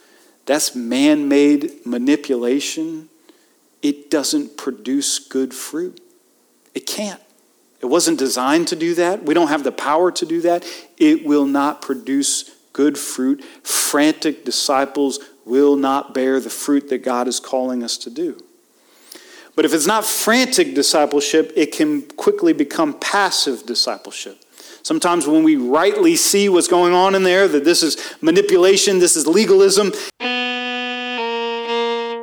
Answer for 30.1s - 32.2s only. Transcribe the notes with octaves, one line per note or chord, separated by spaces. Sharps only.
B3
A#3
A#3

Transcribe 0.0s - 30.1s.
That's man made manipulation. It doesn't produce good fruit. It can't. It wasn't designed to do that. We don't have the power to do that. It will not produce good fruit. Frantic disciples will not bear the fruit that God is calling us to do. But if it's not frantic discipleship, it can quickly become passive discipleship. Sometimes when we rightly see what's going on in there, that this is manipulation, this is legalism,